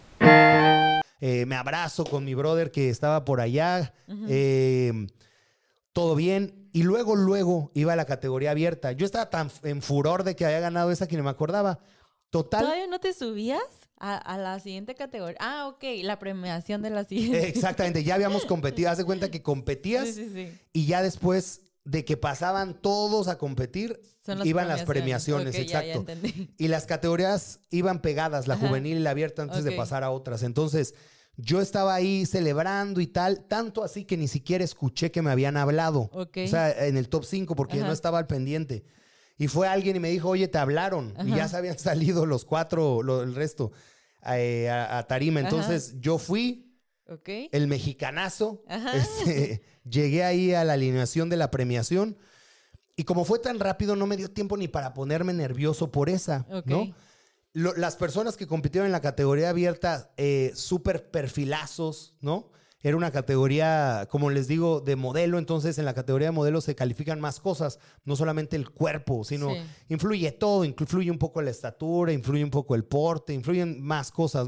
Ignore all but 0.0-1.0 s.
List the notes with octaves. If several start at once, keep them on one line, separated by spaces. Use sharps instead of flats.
D#3 F5 A5
G5